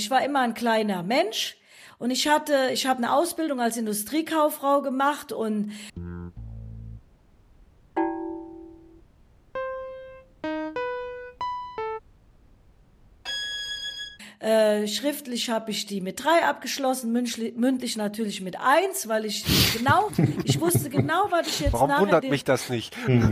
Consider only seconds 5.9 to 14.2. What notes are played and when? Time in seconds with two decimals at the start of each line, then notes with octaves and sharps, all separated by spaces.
5.96 F2
6.37 A1
7.97 E4 F#4 D5 G5 A5
9.55 C5
10.44 D#4
10.76 B4
11.41 B5
11.78 A4
13.26 G#6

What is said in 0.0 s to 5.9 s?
Ich war immer ein kleiner Mensch Und ich hatte, ich habe eine Ausbildung als Industriekauffrau gemacht und